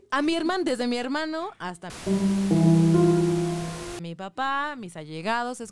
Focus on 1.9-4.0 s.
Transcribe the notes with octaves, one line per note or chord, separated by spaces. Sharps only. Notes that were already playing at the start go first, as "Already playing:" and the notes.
G3
E3
F4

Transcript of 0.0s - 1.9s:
a mi hermano, desde mi hermano hasta